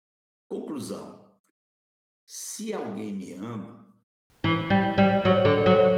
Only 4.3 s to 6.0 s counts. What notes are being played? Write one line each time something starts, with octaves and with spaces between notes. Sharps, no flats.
E3
G3
G3
F#3
D3
F#3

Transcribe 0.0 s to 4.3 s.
Conclusão. Se alguém me ama,